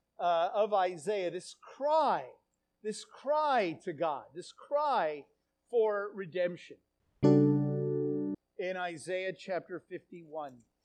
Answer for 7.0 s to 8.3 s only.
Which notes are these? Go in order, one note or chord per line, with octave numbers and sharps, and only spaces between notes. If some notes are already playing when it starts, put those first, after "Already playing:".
C#3 G3 D4 F#4 A4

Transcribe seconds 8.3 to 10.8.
In Isaiah chapter 51,